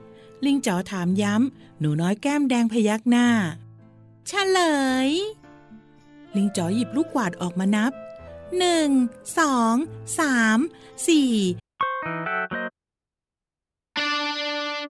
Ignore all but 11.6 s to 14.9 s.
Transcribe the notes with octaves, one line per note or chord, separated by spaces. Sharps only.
C5 C#6
E3 D#4
F#3 A4 E5 F#5 G5
F#3 A#3 C5 D#5
D4 D5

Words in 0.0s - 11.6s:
ลิงจ๋อถามย้ำ หนูน้อยแก้มแดงพยักหน้าเฉลยลิงจ๋อหยิบลูกกวาดออกมานับหนึ่งสองสามสี่